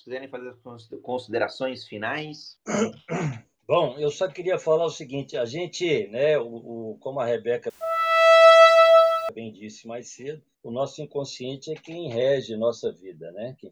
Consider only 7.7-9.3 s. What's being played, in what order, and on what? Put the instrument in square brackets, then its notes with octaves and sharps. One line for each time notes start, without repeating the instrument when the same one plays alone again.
[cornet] E5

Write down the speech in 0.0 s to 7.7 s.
quiserem fazer as considerações finais? Bom, eu só queria falar o seguinte: a gente, né, o, o, como a Rebeca